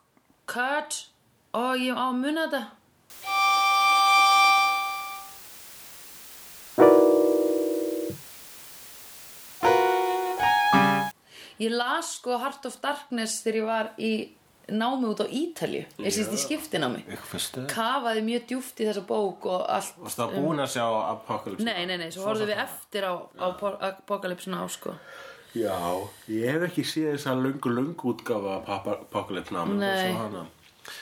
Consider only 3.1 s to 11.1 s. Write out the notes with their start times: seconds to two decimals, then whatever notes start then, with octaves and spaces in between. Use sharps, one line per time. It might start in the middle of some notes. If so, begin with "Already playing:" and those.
3.27 G5 D6
6.78 D#4 E4 F#4 A#4 B4 D5
9.63 F4 F#4 A#4 B4
10.40 F#5 G#5 A#5
10.73 C#3 G3 D6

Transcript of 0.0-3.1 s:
Cut Ó, ég á að muna þetta.